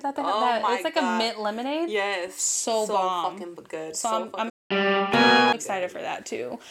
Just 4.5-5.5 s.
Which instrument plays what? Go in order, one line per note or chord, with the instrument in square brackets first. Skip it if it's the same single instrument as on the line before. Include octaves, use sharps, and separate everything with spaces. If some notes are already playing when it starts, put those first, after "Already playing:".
[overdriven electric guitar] G3
[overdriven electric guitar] B2 [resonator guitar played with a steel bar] A#3 [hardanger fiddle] G#5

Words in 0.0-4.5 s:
that they Oh had. my That, it's like God. a mint lemonade. Yes. So bomb. fucking good. So, I'm, I'm